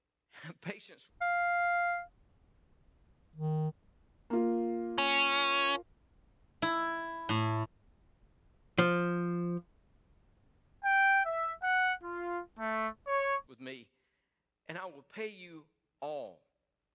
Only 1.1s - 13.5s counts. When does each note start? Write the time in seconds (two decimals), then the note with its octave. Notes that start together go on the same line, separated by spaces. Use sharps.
1.21 F5
3.36 D#3
4.30 A#3 F4
4.98 C#4
6.62 E4
7.29 A2
8.78 F3
10.84 G5
11.25 E5
11.60 F#5
12.03 F4
12.60 A3
13.06 C#5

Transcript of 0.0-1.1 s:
Have patience